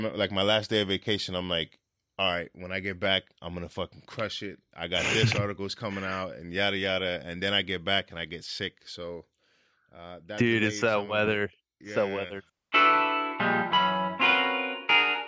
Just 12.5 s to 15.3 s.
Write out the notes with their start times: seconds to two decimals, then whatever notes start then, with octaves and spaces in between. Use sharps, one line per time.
12.74 D4 E4 F#4 A4 B4 D5
13.40 A#2 F3 G3 G#3
13.71 F#2 E3 C#4 B5
14.20 C4 C#4 F4 F#4 A#4 B4
14.89 D4 F#4 G#4 A#4